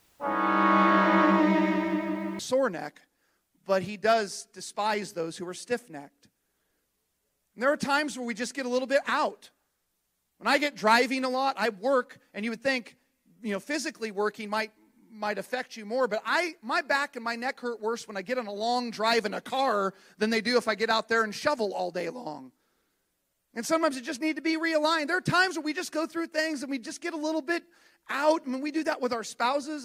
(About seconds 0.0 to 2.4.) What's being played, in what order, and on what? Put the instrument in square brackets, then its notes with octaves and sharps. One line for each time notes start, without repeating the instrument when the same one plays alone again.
[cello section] G3 D#4 E4 [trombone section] A3 B3 C#4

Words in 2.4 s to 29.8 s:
sore neck, but He does despise those who are stiff necked. And there are times where we just get a little bit out. When I get driving a lot, I work, and you would think, you know, physically working might might affect you more, but I my back and my neck hurt worse when I get on a long drive in a car than they do if I get out there and shovel all day long. And sometimes it just need to be realigned. There are times where we just go through things and we just get a little bit out. I mean, we do that with our spouses.